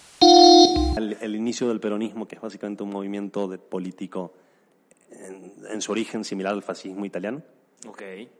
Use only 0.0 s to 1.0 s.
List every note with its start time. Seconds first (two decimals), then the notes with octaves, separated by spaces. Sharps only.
0.22 D#4 F4 F5 F#5
0.76 C2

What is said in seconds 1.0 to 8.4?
el, inicio del peronismo, que es básicamente un movimiento de político en su origen similar al fascismo italiano. Okay.